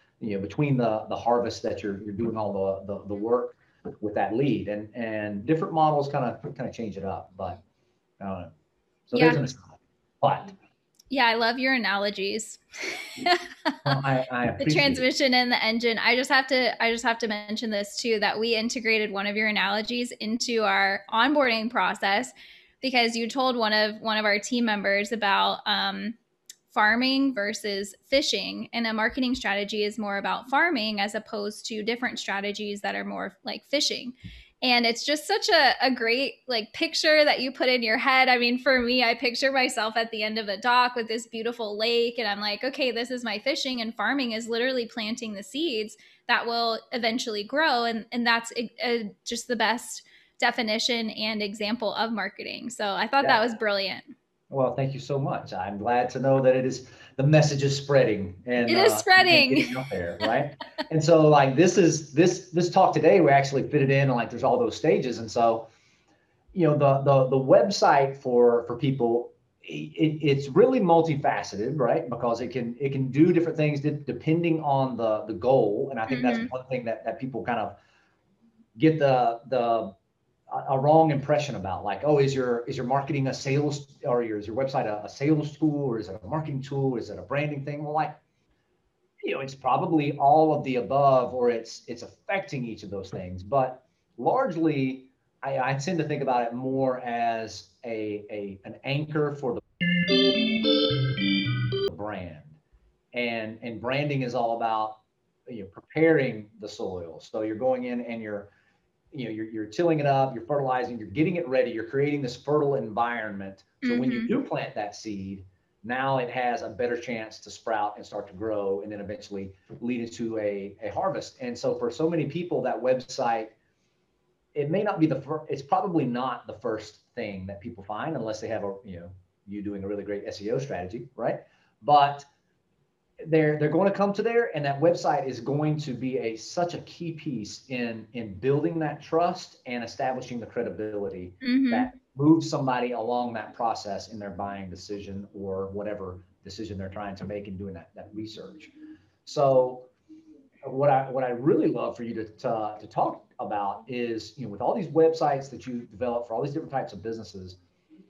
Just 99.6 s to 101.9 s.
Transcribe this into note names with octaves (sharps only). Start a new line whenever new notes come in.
F3
C4 G4 D5
A3
D4 A4 C5
C3
G3 D4
B2
G4